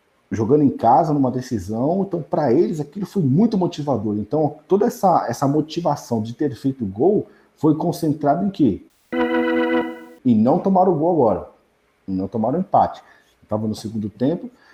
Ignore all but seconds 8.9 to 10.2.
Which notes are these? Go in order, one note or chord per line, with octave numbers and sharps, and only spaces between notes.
B3 E4 B4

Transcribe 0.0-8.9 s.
jogando em casa numa decisão. Então, para eles, aquilo foi muito motivador. Então, toda essa, essa motivação de ter feito o gol foi concentrada em quê?